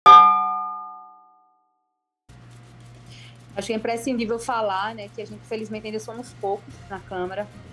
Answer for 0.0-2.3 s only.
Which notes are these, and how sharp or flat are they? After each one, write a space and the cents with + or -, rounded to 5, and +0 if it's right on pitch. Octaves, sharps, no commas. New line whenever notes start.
F#5 +0 A5 -25 D#6 -45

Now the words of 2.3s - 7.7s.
Acho que é imprescindível falar né, que a gente, felizmente, ainda somos poucos na Câmara